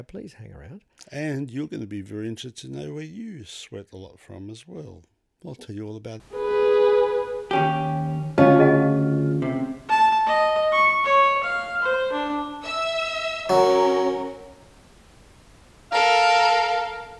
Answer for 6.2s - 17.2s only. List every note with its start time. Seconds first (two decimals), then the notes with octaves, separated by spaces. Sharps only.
6.36 G#4 B4
7.51 D#2 C#4 G4
8.38 D2 C#3 C#4 F4 D#5 F5 A5
8.59 G#4 D#5 F#5
9.42 C3
9.89 A5
10.27 D#5
10.72 C#6
11.05 C#5
11.43 F5
11.82 C5
12.12 D4
12.64 E5 E6
13.49 F#3 C#4 A#4
15.92 A4 A#4 F5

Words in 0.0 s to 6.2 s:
please hang around. And you're going to be very interested to know where you sweat a lot from as well. I'll tell you all about